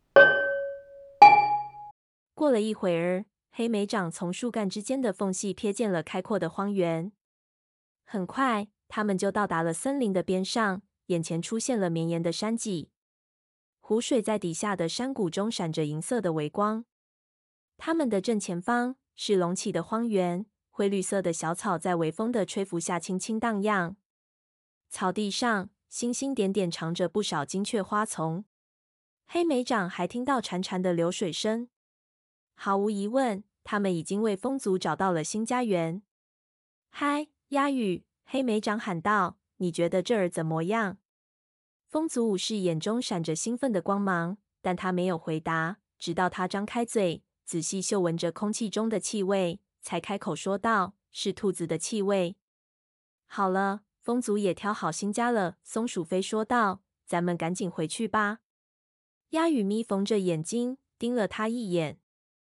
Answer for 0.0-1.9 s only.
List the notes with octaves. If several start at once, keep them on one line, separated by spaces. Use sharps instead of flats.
C#5
G#5